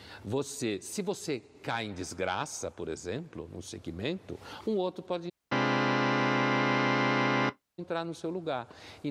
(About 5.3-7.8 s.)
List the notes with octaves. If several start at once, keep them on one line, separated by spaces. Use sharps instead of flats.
C3 G#3 C4 D4 F4 B4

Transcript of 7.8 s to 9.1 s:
entrar no seu lugar. E